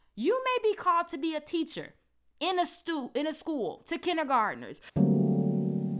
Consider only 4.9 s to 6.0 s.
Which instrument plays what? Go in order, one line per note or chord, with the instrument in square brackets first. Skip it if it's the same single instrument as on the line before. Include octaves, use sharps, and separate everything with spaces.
[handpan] D3 F#3 G3 A3 A#3 C4